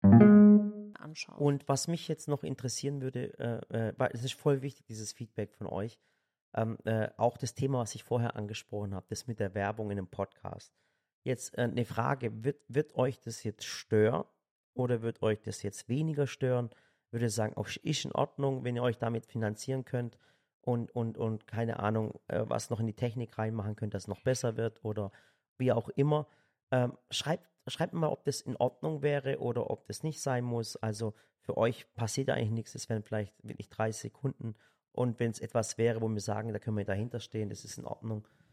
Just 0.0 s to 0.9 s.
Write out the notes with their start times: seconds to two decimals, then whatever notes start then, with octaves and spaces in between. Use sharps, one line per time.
0.04 G2
0.12 A#2
0.21 G#3